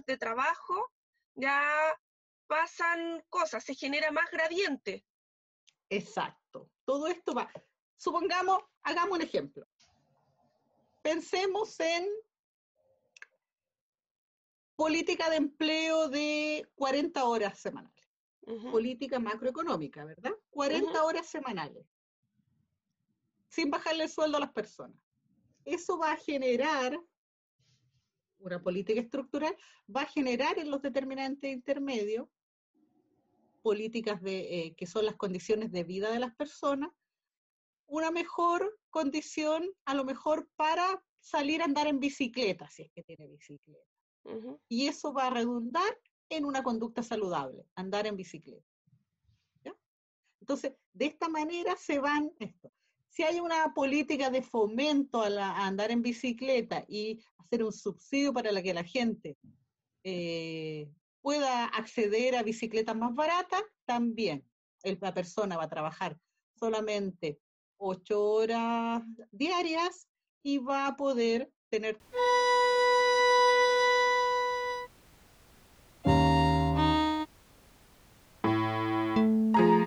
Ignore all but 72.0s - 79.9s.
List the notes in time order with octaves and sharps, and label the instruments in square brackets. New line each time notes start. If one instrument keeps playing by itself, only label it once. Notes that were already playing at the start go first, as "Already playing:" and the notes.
[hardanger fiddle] B4 B5
[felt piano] D#2 C#4 [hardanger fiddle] F5 A#5
[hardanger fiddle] D#4
[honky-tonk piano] A2
[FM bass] A3
[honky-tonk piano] F3 G#4 A#5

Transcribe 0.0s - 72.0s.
de trabajo, ya pasan cosas, se genera más gradiente. Exacto. Todo esto va. Supongamos, hagamos un ejemplo. Pensemos en política de empleo de 40 horas semanales. Política macroeconómica, ¿verdad? 40 Ujú. horas semanales. Sin bajarle el sueldo a las personas. Eso va a generar, una política estructural, va a generar en los determinantes intermedios políticas de, eh, que son las condiciones de vida de las personas, una mejor condición a lo mejor para salir a andar en bicicleta, si es que tiene bicicleta. Y eso va a redundar en una conducta saludable, andar en bicicleta. ¿Ya? Entonces, de esta manera se van esto. Si hay una política de fomento a, la- a andar en bicicleta y hacer un subsidio para la que la gente eh, pueda acceder a bicicletas más baratas, también la persona va a trabajar solamente ocho horas diarias y va a poder tener